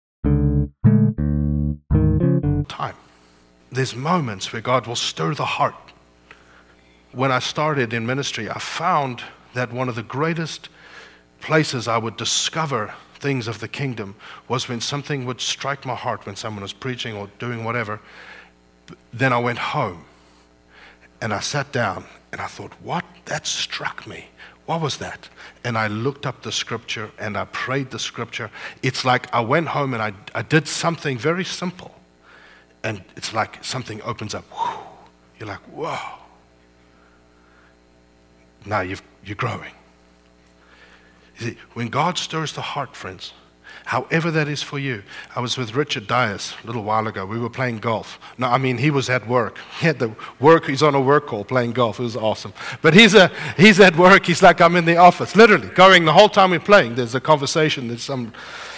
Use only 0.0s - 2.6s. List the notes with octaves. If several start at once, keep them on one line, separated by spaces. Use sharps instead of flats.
C#2 D3
A#2 D3 G#3 A3
D2
D2 G#2 D#3
C#3 F3
F#1 D3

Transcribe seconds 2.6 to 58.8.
time. There's moments where God will stir the heart. When I started in ministry, I found that one of the greatest places I would discover things of the kingdom was when something would strike my heart when someone was preaching or doing whatever. Then I went home and I sat down and I thought, what? That struck me. What was that? And I looked up the scripture and I prayed the scripture. It's like I went home and I, I did something very simple. And it's like something opens up. You're like, whoa. Now you've, you're growing. You see, when God stirs the heart, friends, however that is for you. I was with Richard Dias a little while ago. We were playing golf. No, I mean, he was at work. He had the work, he's on a work call playing golf. It was awesome. But he's, a, he's at work. He's like, I'm in the office, literally, going the whole time we're playing. There's a conversation. There's some,